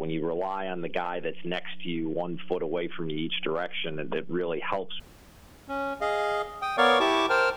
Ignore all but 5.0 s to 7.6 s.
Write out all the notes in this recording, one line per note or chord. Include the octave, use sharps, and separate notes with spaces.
C#4
G#4 D#5 F5
G5 D#6
B3 A#4 C#5 D5 F5 C#6
E4 G4 A5 C#6 D6
A#4 C5 G5 A5 F6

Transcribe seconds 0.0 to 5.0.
when you rely on the guy that's next to you, one foot away from you each direction, it, it really helps